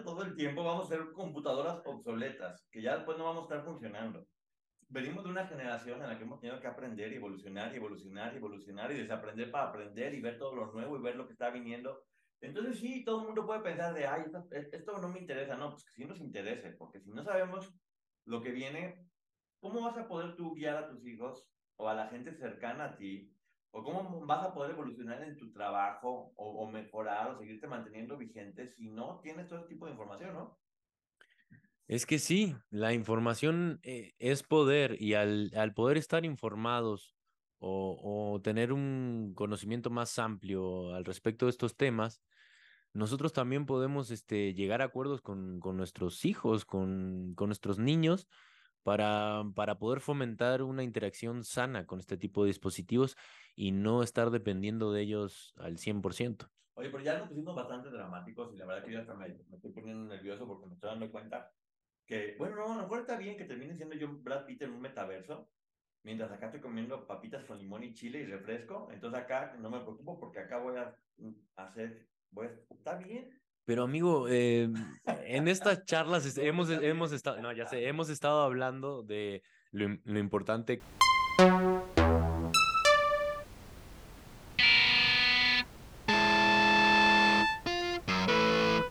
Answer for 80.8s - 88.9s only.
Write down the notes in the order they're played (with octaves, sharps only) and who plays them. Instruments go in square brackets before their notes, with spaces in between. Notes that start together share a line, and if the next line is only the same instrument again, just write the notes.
[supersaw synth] C6
F#3
E2
E6
D5
[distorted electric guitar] B3 A#4
[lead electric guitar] G#3 E4 [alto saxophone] A5
[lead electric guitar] F4
F#2
[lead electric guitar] E3 A3 [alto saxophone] B4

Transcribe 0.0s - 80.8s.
todo el tiempo, vamos a ser computadoras obsoletas, que ya después no vamos a estar funcionando. Venimos de una generación en la que hemos tenido que aprender y evolucionar y evolucionar evolucionar y desaprender para aprender y ver todo lo nuevo y ver lo que está viniendo. Entonces sí, todo el mundo puede pensar de, ay, esto, esto no me interesa. No, pues que sí nos interese, porque si no sabemos lo que viene, ¿cómo vas a poder tú guiar a tus hijos o a la gente cercana a ti? ¿O cómo vas a poder evolucionar en tu trabajo o, mejorar o seguirte manteniendo vigente si no tienes todo tipo de información, ¿no? Es que sí, la información eh, es poder y al, al poder estar informados o, o tener un conocimiento más amplio al respecto de estos temas, nosotros también podemos este, llegar a acuerdos con, con nuestros hijos, con, con nuestros niños, para, para poder fomentar una interacción sana con este tipo de dispositivos y no estar dependiendo de ellos al 100%. Oye, pero ya nos pusimos bastante dramáticos y la verdad que yo hasta me, me estoy poniendo nervioso porque me estoy dando cuenta que, bueno, no, a lo mejor está bien que termine siendo yo Brad Pitt en un metaverso, mientras acá estoy comiendo papitas con limón y chile y refresco, entonces acá no me preocupo porque acá voy a mm, hacer, a, está bien. Pero amigo, eh, en estas charlas hemos, hemos estado, no, ya sé, hemos estado hablando de lo, lo importante